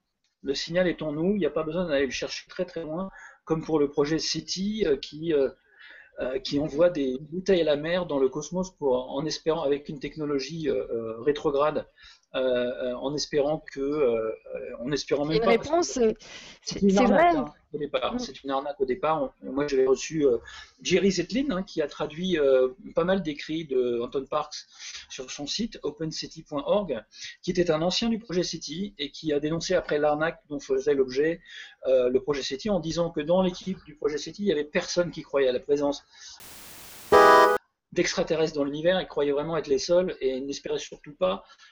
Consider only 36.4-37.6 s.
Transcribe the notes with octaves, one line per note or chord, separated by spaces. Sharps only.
E4 G4 G#4 B4 D#5